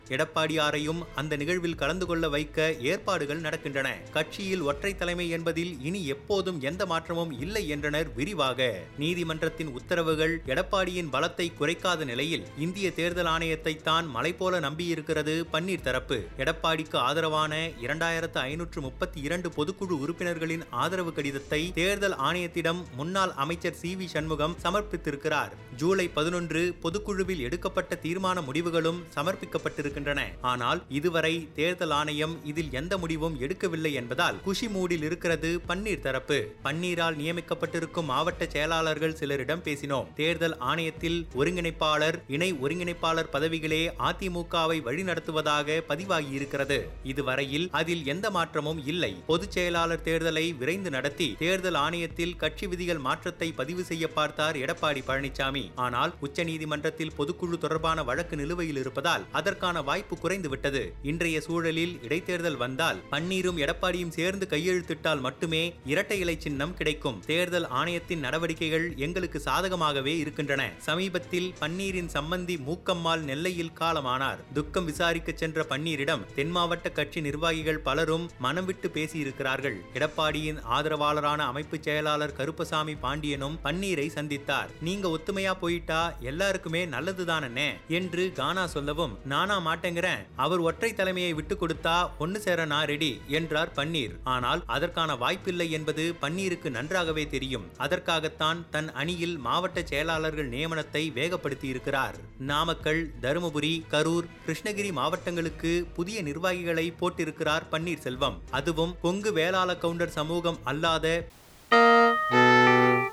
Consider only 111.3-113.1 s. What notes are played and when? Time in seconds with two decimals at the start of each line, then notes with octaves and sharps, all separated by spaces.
111.72 A#3 D#5
112.32 B2 A4
112.67 G4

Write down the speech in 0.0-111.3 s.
எடப்பாடியாரையும் அந்த நிகழ்வில் கலந்து கொள்ள வைக்க ஏற்பாடுகள் நடக்கின்றன. கட்சியில் ஒற்றை தலைமை என்பதில் இனி எப்போதும் எந்த மாற்றமும் இல்லை என்றனர் விரிவாக. நீதிமன்றத்தின் உத்தரவுகள் எடப்பாடியின் பலத்தை குறைக்காத நிலையில் இந்திய தேர்தல் ஆணையத்தை தான் மலை போல நம்பியிருக்கிறது பன்னீர் தரப்பு எடப்பாடிக்கு ஆதரவான இரண்டாயிரத்து ஐநூற்று முப்பத்தி இரண்டு பொதுக்குழு உறுப்பினர்களின் ஆதரவு கடிதத்தை தேர்தல் ஆணையத்திடம் முன்னாள் அமைச்சர் சி வி சண்முகம் சமர்ப்பித்திருக்கிறார். ஜூலை பதினொன்று பொதுக்குழுவில் எடுக்கப்பட்ட தீர்மான முடிவுகளும் சமர்ப்பிக்கப்பட்டிருக்கின்றன. ஆனால் இதுவரை தேர்தல் ஆணையம் இதில் எந்த முடிவும் எடுக்கவில்லை என்பதால் குஷி மூடில் இருக்கிறது பன்னீர் தரப்பு. பன்னீரால் நியமிக்கப்பட்டிருக்கும் மாவட்ட செயலாளர்கள் சிலரிடம் பேசினோம். தேர்தல் ஆணையத்தில் ஒருங்கிணைப்பாளர் இணை ஒருங்கிணைப்பாளர் பதவிகளே அதிமுகவை வழிநடத்துவதாக பதிவாகியிருக்கிறது. இதுவரையில் அதில் எந்த மாற்றமும் இல்லை. பொதுச் செயலாளர் தேர்தலை விரைந்து நடத்தி தேர்தல் ஆணையத்தில் கட்சி விதிகள் மாற்றத்தை பதிவு செய்ய பார்த்தார் எடப்பாடி பழனிசாமி. ஆனால் உச்சநீதிமன்றத்தில் பொதுக்குழு தொடர்பான வழக்கு நிலுவையில் இருப்பதால் அதற்கான வாய்ப்பு குறைந்துவிட்டது. இன்றைய சூழலில் இடைத்தேர்தல் வந்தால் பன்னீரும் எடப்பாடியும் சேர்ந்து கையெழுத்திட்டால் மட்டுமே இரட்டை இலை சின்னம் கிடைக்கும். தேர்தல் ஆணையத்தின் நடவடிக்கைகள் எங்களுக்கு சாதகமாகவே இருக்கின்றன. சமீபத்தில் பன்னீரின் சம்பந்தி மூக்கம்மாள் நெல்லையில் காலமானார். துக்கம் விசாரிக்க சென்ற பன்னீரிடம் தென் மாவட்ட கட்சி நிர்வாகிகள் பலரும் மனம் விட்டு பேசியிருக்கிறார்கள். எடப்பாடியின் ஆதரவாளரான அமைப்பு செயலாளர் கருப்பசாமி பாண்டியனும் பன்னீரை சந்தித்தார். நீங்க ஒத்துமையா போயிட்டா எல்லாருக்குமே நல்லதுதானே என்று கானா சொல்லவும் நானா மாட்டேங்கிறேன். அவர் ஒற்றை தலைமையை விட்டு கொடுத்தா ஒன்னு சேர நான் ரெடி என்றார் பன்னீர். ஆனால் அதற்கான வாய்ப்பில்லை என்பது பன்னீருக்கு நன்றாகவே தெரியும். அதற்காகத்தான் தன் அணியில் மாவட்ட செயலாளர்கள் நியமனத்தை வேகப்படுத்தி இருக்கிறார் நாமக்கல் தருமபுரி கரூர் கிருஷ்ணகிரி மாவட்டங்களுக்கு புதிய நிர்வாகிகளை போட்டிருக்கிறார் பன்னீர்செல்வம் அதுவும் கொங்கு வேளாள கவுண்டர் சமூகம் அல்லாத